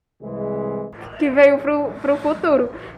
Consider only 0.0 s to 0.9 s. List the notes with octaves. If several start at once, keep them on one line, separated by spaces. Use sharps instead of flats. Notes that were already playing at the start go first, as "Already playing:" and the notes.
C2 E3 G#3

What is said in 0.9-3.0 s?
que veio pro, pro futuro.